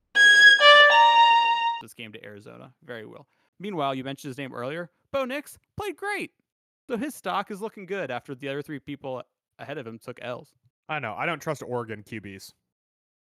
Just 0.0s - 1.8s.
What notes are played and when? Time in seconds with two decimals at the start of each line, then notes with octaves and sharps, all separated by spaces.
0.16 G#6
0.62 D5
0.93 A#5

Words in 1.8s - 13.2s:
this game to Arizona. Very well. Meanwhile, you mentioned his name earlier. Bo Nix played great, so his stock is looking good after the other three people ahead of him took L's. I know. I don't trust Oregon QBs.